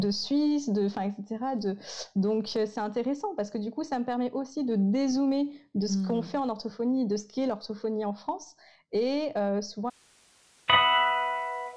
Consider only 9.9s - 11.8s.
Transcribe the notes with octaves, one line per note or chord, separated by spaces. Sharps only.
B4 E5 F#5 B5 D#6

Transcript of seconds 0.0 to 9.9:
de Suisses, de, etc. De... Donc c'est intéressant parce que du coup, ça me permet aussi de dézoomer de ce qu'on mm. fait en orthophonie, de ce qu'est l'orthophonie en France. Et euh, souvent,